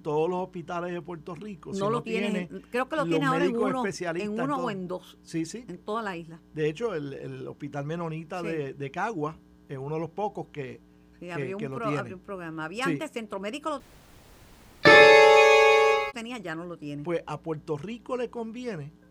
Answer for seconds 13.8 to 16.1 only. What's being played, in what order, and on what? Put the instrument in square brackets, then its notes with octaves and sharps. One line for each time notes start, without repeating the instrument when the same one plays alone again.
[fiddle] G#4 C#5 [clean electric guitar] A4 D5